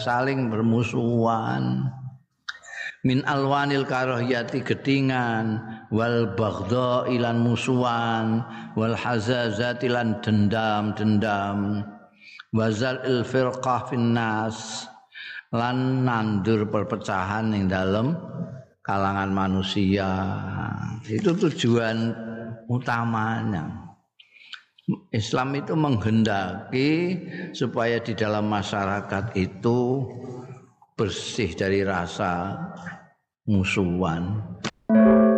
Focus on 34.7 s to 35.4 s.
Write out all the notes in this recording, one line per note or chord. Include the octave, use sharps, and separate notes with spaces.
A3
C#5
C5
G4